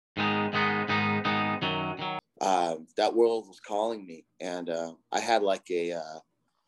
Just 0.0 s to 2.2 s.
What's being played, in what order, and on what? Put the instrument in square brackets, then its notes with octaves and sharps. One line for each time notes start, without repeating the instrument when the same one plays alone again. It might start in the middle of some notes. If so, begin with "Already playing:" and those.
[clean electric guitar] G#2 D#3 G#3 B3 D#4
G#2 D#3 G#3 B3 D#4
G#2 D#3 G#3 B3 D#4
G#2 D#3 G#3 B3 D#4
F#2 D#3 F#3
D#3 F#3